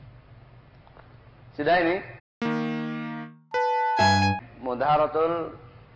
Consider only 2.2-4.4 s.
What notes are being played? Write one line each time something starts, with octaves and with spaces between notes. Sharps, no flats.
D#3 A#3
B4 A5
G2 E5 G#5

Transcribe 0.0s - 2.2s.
Sudah ini